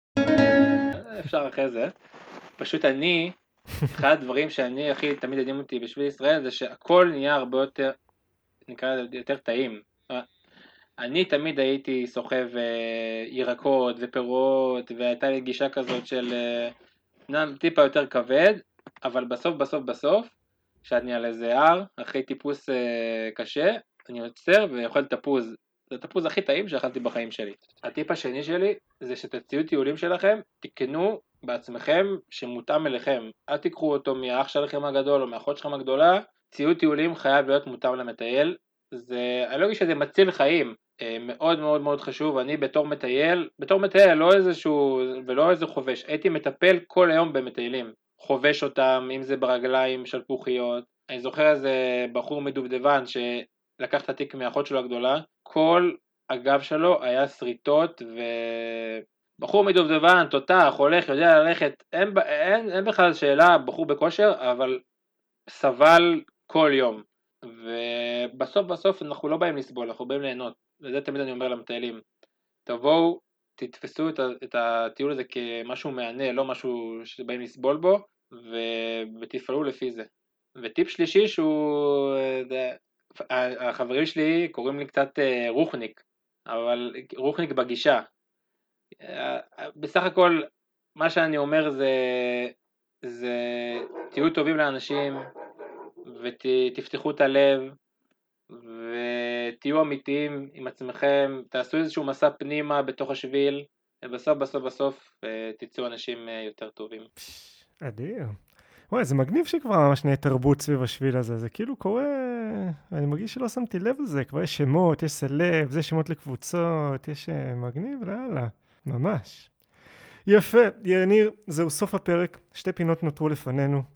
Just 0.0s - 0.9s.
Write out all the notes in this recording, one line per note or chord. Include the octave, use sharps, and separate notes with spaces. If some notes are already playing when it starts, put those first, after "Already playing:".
C#4
D#4
C#4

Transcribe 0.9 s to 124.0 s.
אה, אפשר אחרי זה. פשוט אני, אחד הדברים שאני הכי תמיד יודעים אותי בשביל ישראל זה שהכל נהיה הרבה יותר, נקרא לזה יותר טעים. אני תמיד הייתי סוחב אה, ירקות ופירות והייתה לי גישה כזאת של אה, טיפה יותר כבד, אבל בסוף בסוף בסוף, כשאני על איזה הר, אחרי טיפוס אה, קשה, אני עוצר ואוכל תפוז. זה התפוז הכי טעים שאכלתי בחיים שלי. הטיפ השני שלי זה שאת הציוד טיולים שלכם תקנו בעצמכם שמותאם אליכם. אל תיקחו אותו מהאח שלכם הגדול או מהאחות שלכם הגדולה. ציוד טיולים חייב להיות מותאם למטייל. זה, אני לא אגיד שזה מציל חיים, מאוד מאוד מאוד חשוב, אני בתור מטייל, בתור מטייל לא איזשהו, ולא איזה חובש, הייתי מטפל כל היום במטיילים, חובש אותם, אם זה ברגליים שלפוחיות, אני זוכר איזה בחור מדובדבן שלקח את התיק מהאחות שלו הגדולה, כל הגב שלו היה שריטות ו... בחור מדובדבן, תותח, הולך, יודע ללכת, אין, אין, אין בכלל שאלה, בחור בכושר, אבל סבל כל יום. ובסוף בסוף אנחנו לא באים לסבול, אנחנו באים ליהנות. וזה תמיד אני אומר למטיילים, תבואו, תתפסו את, את הטיול הזה כמשהו מהנה, לא משהו שבאים לסבול בו, ו, ותפעלו לפי זה. וטיפ שלישי שהוא, זה, החברים שלי קוראים לי קצת אה, רוחניק, אבל רוחניק בגישה. בסך הכל, מה שאני אומר זה, זה תהיו טובים לאנשים ותפתחו את הלב ותהיו אמיתיים עם עצמכם, תעשו איזשהו מסע פנימה בתוך השביל, ובסוף בסוף בסוף אה, תצאו אנשים אה, יותר טובים. אדיר. וואי, זה מגניב שכבר ממש נהיה תרבות סביב השביל הזה, זה כאילו קורה, אני מרגיש שלא שמתי לב לזה, כבר יש שמות, יש סלב, זה שמות לקבוצות, יש אה, מגניב, לאללה, ממש. יפה, יניר, זהו סוף הפרק, שתי פינות נותרו לפנינו.